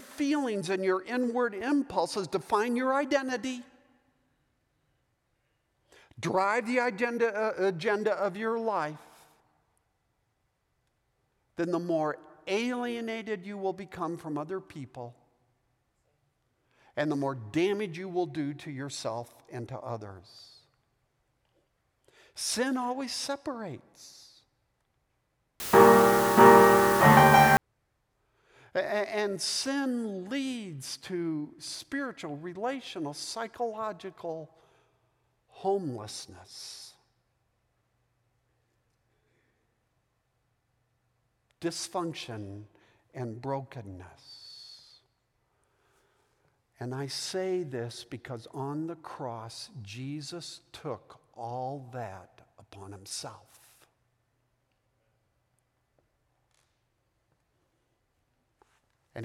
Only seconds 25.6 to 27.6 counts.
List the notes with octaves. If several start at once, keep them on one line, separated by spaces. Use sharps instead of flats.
C2 A#2 G3 A#3
C2 A#2 G3 A#3
D#2 D3 A3 D#5
G5
G5